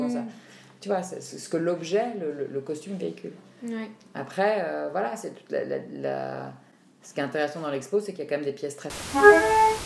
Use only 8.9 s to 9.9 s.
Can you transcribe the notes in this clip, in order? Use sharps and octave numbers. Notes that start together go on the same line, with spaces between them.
C#4
G#4
E4
A4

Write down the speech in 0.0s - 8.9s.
pense à. Tu vois, c'est ce que l'objet, le, le- le costume véhicule. Ouais. Après, euh, voilà, c'est toute la, la- la- Ce qui est intéressant dans l'expo, c'est qu'il y a quand même des pièces très